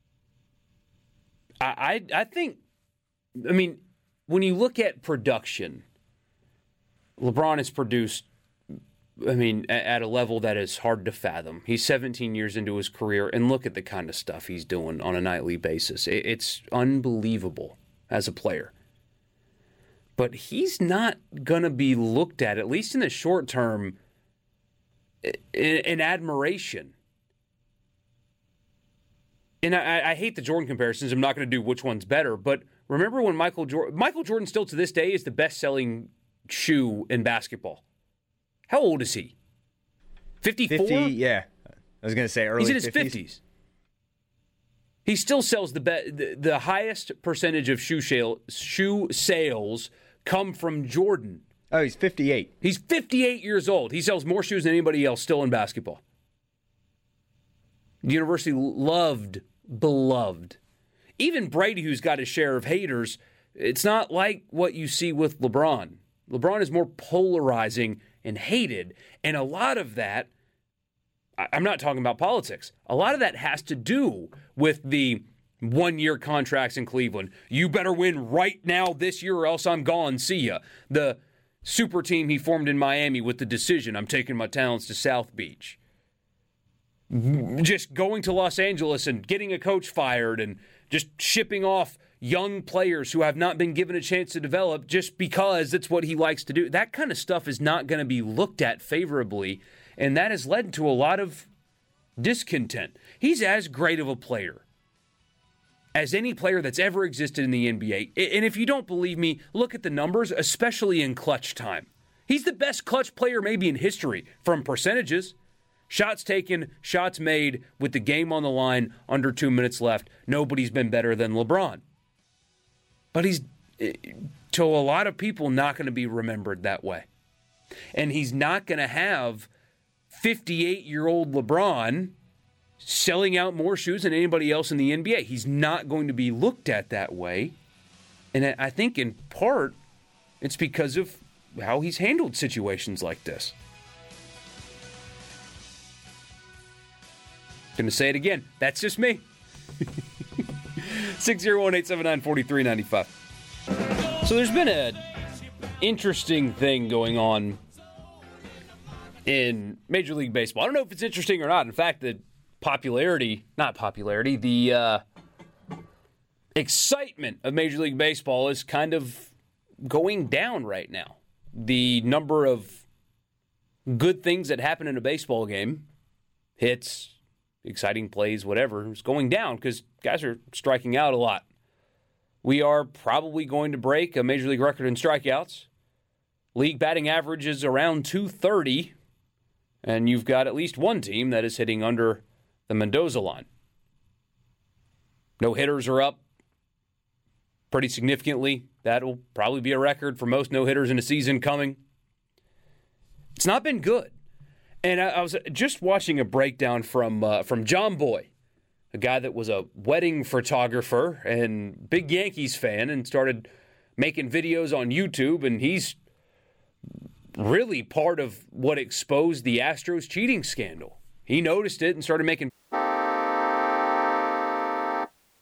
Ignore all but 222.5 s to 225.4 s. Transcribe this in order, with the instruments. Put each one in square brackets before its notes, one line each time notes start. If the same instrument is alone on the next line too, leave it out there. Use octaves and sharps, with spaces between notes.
[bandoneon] A#3 C4 D#4 G4 A4